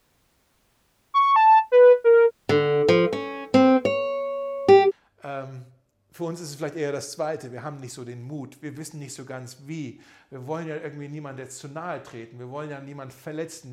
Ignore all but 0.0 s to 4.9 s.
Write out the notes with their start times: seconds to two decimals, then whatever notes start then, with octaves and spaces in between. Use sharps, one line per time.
1.14 C#6
1.36 A5
1.72 B4
2.04 A#4
2.49 D3
2.89 F3
3.13 C#4
3.54 C4
3.85 C#5
4.68 G4